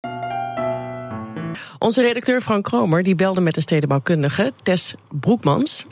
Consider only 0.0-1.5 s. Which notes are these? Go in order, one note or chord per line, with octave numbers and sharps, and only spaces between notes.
B2 F5
F5
G5
B2 E5
A2
E3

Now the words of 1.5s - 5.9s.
Onze redacteur Frank Kromer die belde met de stedenbouwkundige Tess Broekmans.